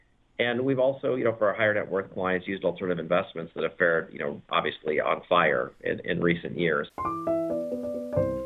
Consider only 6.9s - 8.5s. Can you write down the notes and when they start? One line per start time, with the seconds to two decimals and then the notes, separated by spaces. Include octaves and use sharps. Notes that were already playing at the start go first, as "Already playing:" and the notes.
6.98 C6
7.04 E3 D6
7.27 E3 E5
7.50 B3 D5
7.71 B3
7.83 D5
7.94 B3
8.13 D5
8.16 C2 C5